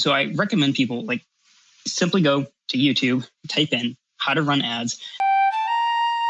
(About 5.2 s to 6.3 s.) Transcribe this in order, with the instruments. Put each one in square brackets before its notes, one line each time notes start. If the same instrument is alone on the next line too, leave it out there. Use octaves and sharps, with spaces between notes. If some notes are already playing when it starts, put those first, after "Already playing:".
Already playing: [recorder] G5
A5
A#5